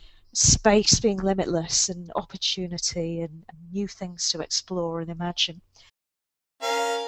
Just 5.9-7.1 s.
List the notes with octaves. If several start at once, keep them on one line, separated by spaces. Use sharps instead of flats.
C#4 A#4 F5